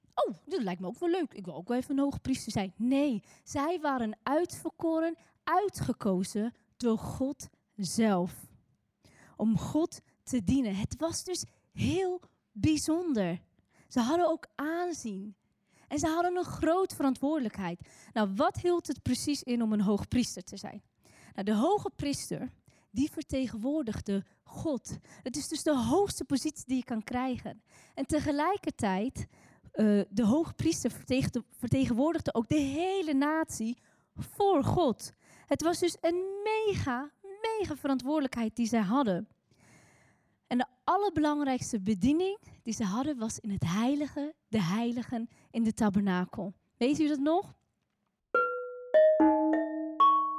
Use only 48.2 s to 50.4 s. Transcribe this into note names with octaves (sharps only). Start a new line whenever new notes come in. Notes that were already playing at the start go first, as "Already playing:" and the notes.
B4
D#5
D#4
E5
C#6